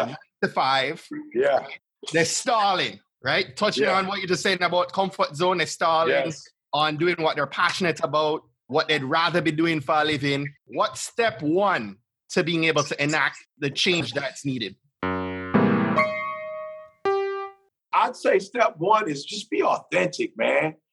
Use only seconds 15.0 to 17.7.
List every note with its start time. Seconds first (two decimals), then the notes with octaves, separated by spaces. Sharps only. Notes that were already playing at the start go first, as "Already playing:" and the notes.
15.03 F#2
15.54 A2 C3 E3 G3 G#3 A#3
15.96 D#5 C#6 C7 C#7
17.05 G4